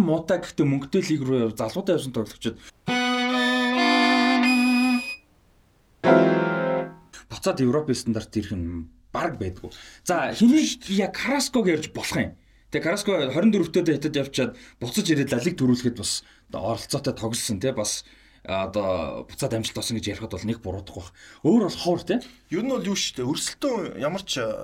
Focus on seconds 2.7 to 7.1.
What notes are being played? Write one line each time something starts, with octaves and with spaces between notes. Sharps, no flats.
B3 F#5
D#5 A6
D4 F4
D#7
E3 F#3 G#3 C4 E4 F4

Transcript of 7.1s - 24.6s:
буцаад Европын стандарт ирэх нь баг байдгүй. За хэнийг яг Караског ярьж болох юм. Тэгээ Караско 24-т хятад явчаад буцаж ирээд Лалиг төрүүлэхэд бас оролцоотой тоглосон тий бас одоо буцаад амжилт олсон гэж ярихад бол нэг буруудах байх. Өөр бол ховор тийм. Ер нь бол юу шүү дээ. Өрсөлдөөн ямар ч